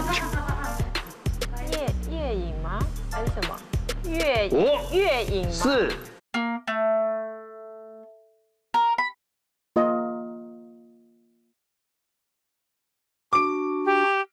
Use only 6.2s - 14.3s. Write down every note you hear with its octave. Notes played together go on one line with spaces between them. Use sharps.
A#3
A3
A#4
B5
A#3 F4 D#5
D4 F#4 D6 D7
G4